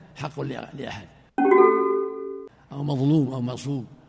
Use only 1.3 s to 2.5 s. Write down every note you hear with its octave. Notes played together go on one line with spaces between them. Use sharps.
C#4
G4
F#4
A4